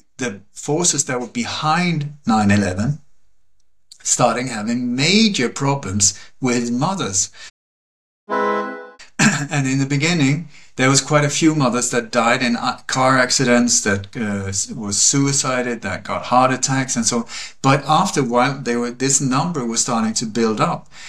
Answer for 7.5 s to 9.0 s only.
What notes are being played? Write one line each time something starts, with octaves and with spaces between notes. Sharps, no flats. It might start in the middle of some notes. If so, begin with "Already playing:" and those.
G#3 C4 E4 B4 E5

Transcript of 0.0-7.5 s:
the forces that were behind 9/11 starting having major problems with mothers.